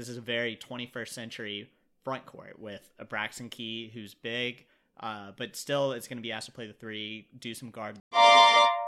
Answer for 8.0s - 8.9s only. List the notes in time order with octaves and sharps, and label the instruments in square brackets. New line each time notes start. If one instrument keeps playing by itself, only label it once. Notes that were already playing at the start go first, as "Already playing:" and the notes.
[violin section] D5 F5 A#5 C6 D6